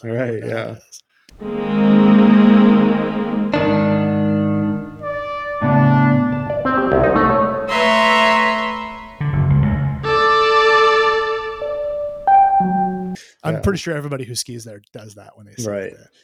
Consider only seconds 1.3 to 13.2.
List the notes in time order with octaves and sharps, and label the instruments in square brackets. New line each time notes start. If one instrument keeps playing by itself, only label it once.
[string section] D#3 G#3 A#3 C4
[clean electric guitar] G#2 D#3 D4
[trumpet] D5
[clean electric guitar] A2 C#3 B3 [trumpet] D4
[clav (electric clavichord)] A5
D5
C4
G4
C2
D#4
A3
C#5
[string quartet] A3 B4 C#5 E5 A#5 C6
[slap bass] D3
F#1
C#2
C#2
[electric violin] A4 D5
[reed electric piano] D5
G5
F#3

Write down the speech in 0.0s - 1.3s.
I know where Right, yeah. is.